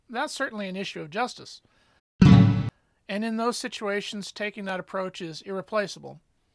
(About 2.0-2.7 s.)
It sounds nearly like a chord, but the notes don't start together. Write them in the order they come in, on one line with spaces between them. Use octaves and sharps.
F#3 C#3 A3 A2